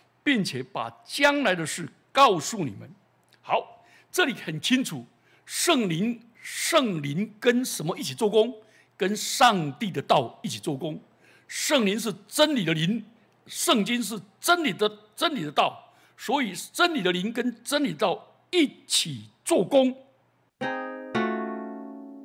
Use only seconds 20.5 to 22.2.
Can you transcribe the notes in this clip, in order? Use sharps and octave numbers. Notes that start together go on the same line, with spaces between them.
C4 D#4 G#4
A3 C#4 F4 F#4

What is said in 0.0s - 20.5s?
并且把将来的事告诉你们。好，这里很清楚，圣灵圣灵跟什么一起做工？跟上帝的道一起做工。圣灵是真理的灵，圣经是真理的真理的道，所以真理的灵跟真理道一起做工。